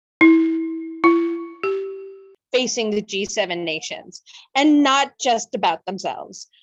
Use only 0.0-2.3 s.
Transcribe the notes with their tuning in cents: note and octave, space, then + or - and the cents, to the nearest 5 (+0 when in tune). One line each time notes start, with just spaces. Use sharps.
E4 -25
E4 +35
G4 -15